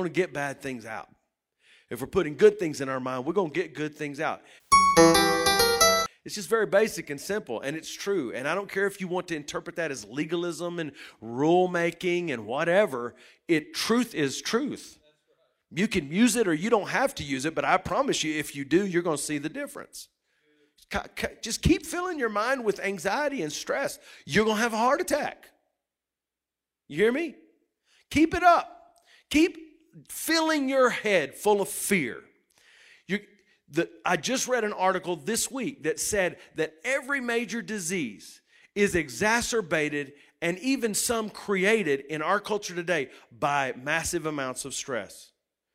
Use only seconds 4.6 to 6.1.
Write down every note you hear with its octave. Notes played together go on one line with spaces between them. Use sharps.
C#6
E3
G4
G4
A#4
E5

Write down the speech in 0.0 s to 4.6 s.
going to get bad things out. If we're putting good things in our mind, we're going to get good things out.